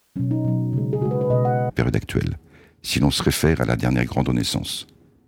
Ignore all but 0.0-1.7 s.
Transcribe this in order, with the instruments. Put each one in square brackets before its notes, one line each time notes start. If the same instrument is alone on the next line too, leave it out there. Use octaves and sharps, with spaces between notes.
[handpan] B2 F#3 C#4
D#4
B2 F#3
C#3 G#3
G#4
C#3 G#3 F#4
B4
B4
B2 G#3 D#5
F#5